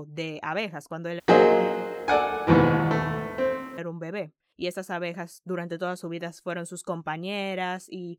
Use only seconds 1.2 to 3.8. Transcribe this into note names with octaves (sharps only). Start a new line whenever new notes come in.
F#3 A#3 F#4 G#4 C5 D#5
A4 D5 F#5 G#5
D#2 G#2 B2 E3
A3
C4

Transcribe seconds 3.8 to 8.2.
era un bebé. Y esas abejas durante toda su vida fueron sus compañeras y